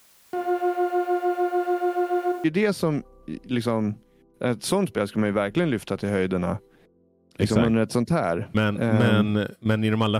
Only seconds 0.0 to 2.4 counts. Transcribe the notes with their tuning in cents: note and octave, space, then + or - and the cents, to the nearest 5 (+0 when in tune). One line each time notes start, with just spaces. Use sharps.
F4 +25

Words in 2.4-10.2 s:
ju det som liksom ett sånt spel ska man ju verkligen lyfta till höjderna. Liksom Exakt. under ett sånt här. Men, Ehm. men, men i, de allra